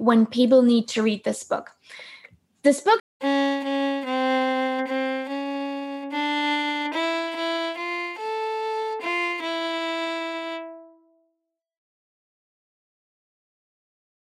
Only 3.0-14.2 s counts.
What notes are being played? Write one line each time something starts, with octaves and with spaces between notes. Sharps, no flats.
C#4
C#4
C4
C4
C#4
D4
E4
E4
F4
A4
F4
E4